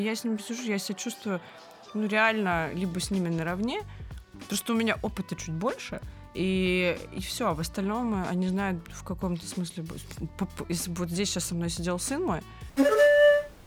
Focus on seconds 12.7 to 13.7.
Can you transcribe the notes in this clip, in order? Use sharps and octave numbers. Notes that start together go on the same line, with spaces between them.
C#4
D5
A4
D5